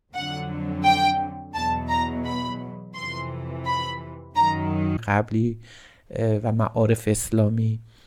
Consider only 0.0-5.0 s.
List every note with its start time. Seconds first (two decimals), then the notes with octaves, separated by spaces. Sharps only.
0.13 F2 D3 F#3 F#5
0.84 G5
1.55 E2 B2 F#3 A5
1.89 A#5
2.25 B5
2.95 F2 C3 E3 C6
3.65 B5
4.36 F#2 D#3 F#3 A#5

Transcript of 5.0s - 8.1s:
قبلی و معارف اسلامی